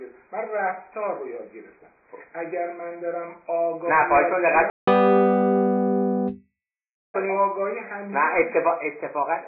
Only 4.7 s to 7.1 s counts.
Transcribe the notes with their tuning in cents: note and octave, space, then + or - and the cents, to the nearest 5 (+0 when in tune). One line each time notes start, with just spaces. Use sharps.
G3 +0 B3 +5 G4 +10